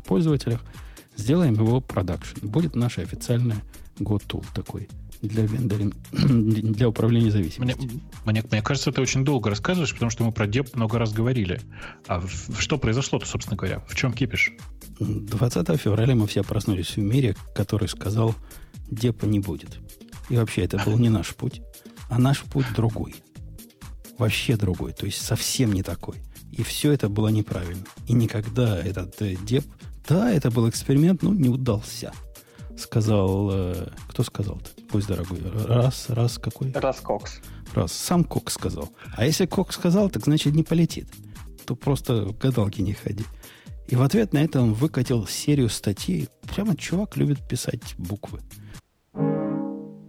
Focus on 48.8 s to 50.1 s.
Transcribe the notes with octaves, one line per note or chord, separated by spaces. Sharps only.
D#3 G#3 C#4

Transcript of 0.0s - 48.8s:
пользователях, сделаем его продакшн. Будет наше официальное GoTool такой. Для вендоринг, для управления зависимостью. Мне, мне, мне кажется, ты очень долго рассказываешь, потому что мы про деп много раз говорили. А в, что произошло-то, собственно говоря? В чем кипиш? 20 февраля мы все проснулись в мире, который сказал, депа не будет. И вообще, это был не наш путь, а наш путь другой. Вообще другой, то есть совсем не такой. И все это было неправильно. И никогда этот э, деп... Да, это был эксперимент, но не удался. Сказал... Э, кто сказал-то? Пусть, дорогой. Раз, раз какой? Раз Кокс. Раз. Сам Кокс сказал. А если Кокс сказал, так значит не полетит. То просто гадалки не ходи. И в ответ на это он выкатил серию статей. Прямо чувак любит писать буквы.